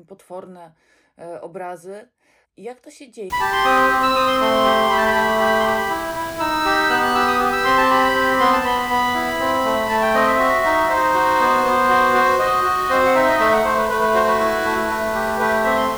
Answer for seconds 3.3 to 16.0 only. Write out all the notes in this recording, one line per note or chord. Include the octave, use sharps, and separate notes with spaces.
B5
G4 A5
C6
C4 D#6
C4
E6
C4 D#6
C6
A3 C6
G4
A3 B5
A5
B5
A3
G4 B5
C6
G4 B5
E4
E4
D#4 E6
G4
B3 F#6
F#6
G4 E6
D#6
G4
E6
C4 C6
A5
G4 B5
C4
B3 C6
A5
B3 B5
B3
E4
C4
A3
A3 A5
G5
C4 D#5
E5
F#4
D#4
D#4 C5
F#4
B3
B3
F#4
F#4
F#4 D#5
F#4
C4 C5
F#5
D#4 E5
D#5
A3 E5
F#5
A3 C5
B4
A3 B4
B4
F#4 C5
B4
E4
A3
A3
G4
A3 B4
C4 E5
C6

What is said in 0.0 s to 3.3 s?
potworne y, obrazy. Jak to się dzieje,